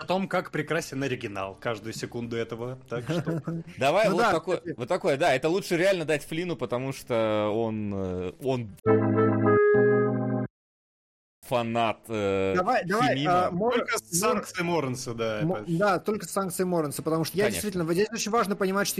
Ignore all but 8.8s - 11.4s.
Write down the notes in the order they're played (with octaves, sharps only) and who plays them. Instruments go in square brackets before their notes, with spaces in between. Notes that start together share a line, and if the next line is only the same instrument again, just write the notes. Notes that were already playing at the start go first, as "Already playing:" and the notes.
[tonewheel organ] A2 G#3 C4 E4 [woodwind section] A4
[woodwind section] A4
G#4
[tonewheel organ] B2 G#3 C4